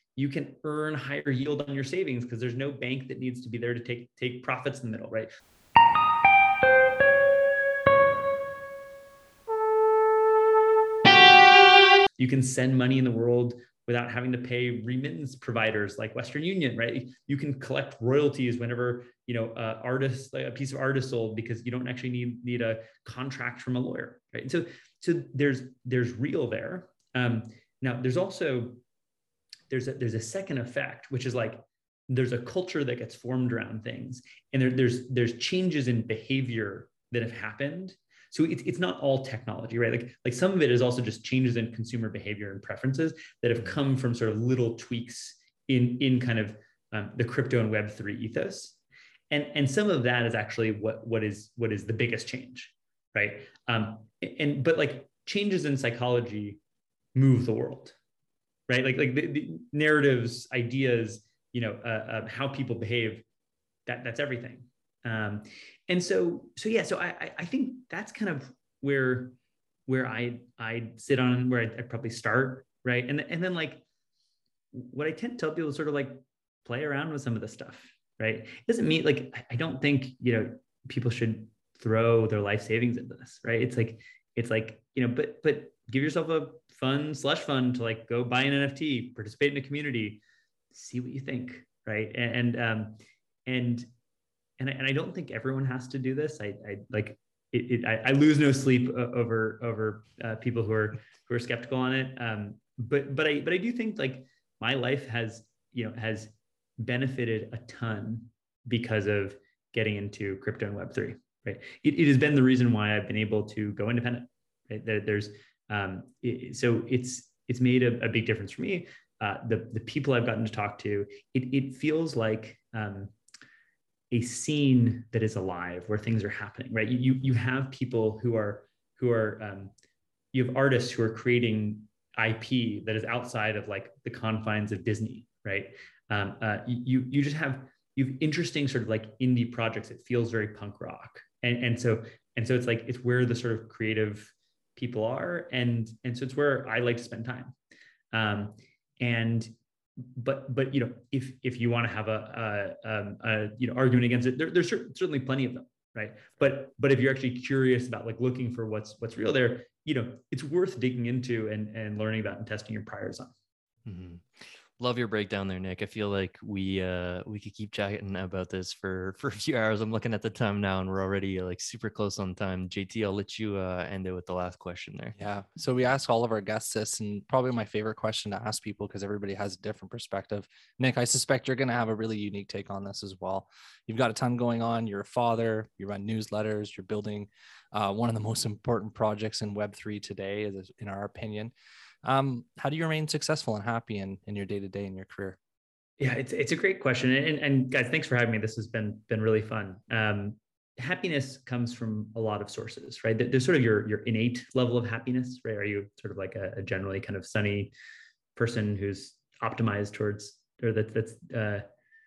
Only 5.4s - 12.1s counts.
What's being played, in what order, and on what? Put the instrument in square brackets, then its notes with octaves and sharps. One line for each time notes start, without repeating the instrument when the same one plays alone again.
[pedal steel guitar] A#5
D#6
G5
C5
C#5
C#5
[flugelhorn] A4
[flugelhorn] F#4 [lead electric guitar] G4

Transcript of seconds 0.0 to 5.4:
you can earn higher yield on your savings because there's no bank that needs to be there to take take profits in the middle, right?